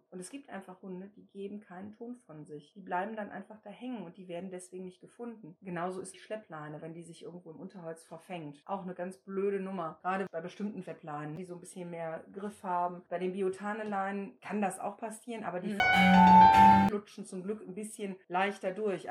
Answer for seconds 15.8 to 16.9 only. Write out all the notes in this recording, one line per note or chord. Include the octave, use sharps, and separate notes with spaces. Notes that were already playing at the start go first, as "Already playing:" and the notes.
Already playing: F#5
F#3 G5
A5
A5
G5
G3 A5